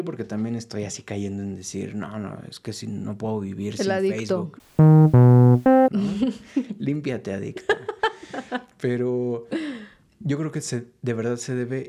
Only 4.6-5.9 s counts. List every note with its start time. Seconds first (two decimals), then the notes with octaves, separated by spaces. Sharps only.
4.79 D#3
5.14 B2
5.66 C4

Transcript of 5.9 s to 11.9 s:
¿no? Límpiate, adicto. Pero yo creo que se, de verdad se debe